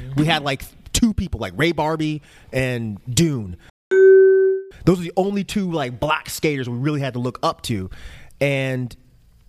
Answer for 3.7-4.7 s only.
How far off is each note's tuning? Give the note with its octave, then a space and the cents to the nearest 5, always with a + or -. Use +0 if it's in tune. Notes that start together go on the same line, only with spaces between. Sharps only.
G4 -40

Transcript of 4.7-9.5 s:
Those are the only two like black skaters we really had to look up to. And